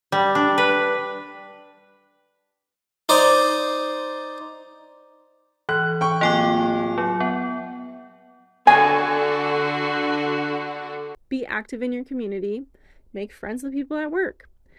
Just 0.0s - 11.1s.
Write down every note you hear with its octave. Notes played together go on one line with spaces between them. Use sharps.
G3
D4
B4
D#4 C5 D5 D#6
E3 F#6
G5 C#6
D1 A#3 F4 G5 G#5 D6
F#3
B3 F#5
D3 F#4 G#5